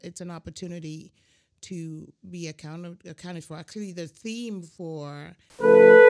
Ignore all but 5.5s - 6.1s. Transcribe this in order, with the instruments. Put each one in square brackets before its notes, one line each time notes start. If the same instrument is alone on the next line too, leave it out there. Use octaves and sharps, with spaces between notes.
[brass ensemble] C#3 F3 A3 A4 B4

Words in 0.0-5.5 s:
it's an opportunity to be accounted accounted for. Actually, the theme for